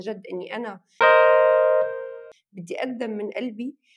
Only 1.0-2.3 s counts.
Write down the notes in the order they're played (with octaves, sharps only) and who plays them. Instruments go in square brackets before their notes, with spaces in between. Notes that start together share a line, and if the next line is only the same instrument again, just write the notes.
[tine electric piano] A#4 C5 D#5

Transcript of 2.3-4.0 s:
بدي أقدم من قلبي